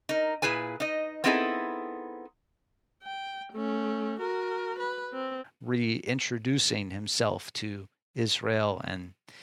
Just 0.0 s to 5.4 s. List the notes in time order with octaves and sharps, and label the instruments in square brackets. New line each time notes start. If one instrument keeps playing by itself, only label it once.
[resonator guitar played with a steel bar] D#4 A#4
A#2 E4 G#4 B4 G#5
D#4 D#5
B3 C4 D#4 E4 G#4 A4
[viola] G5
A3 C#4
F#4 A#4
B4
C4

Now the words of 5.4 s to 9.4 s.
reintroducing himself to Israel and